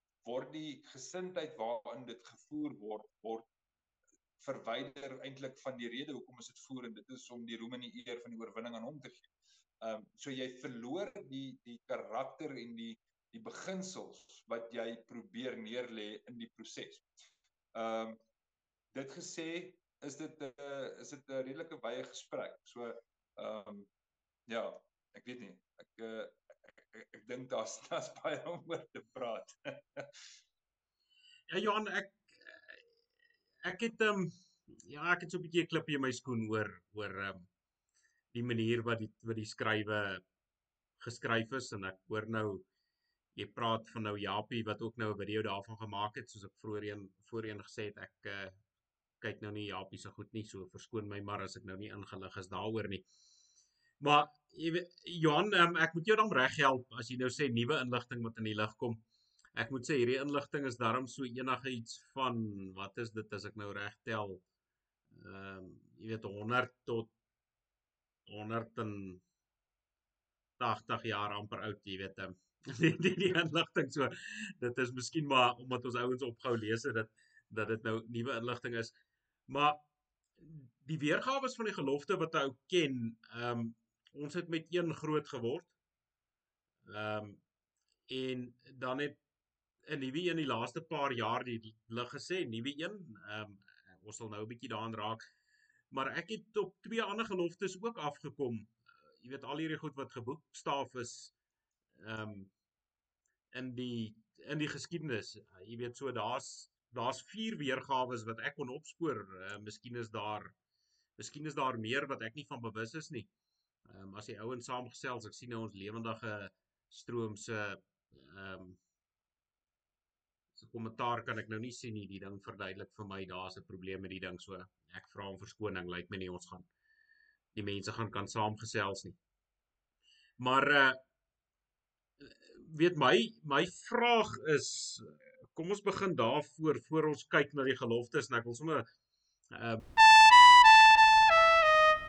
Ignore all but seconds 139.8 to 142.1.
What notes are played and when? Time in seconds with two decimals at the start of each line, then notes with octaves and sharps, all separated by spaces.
139.98 A5
140.31 B5
140.64 A5
140.97 A5
141.30 E5
141.62 D#5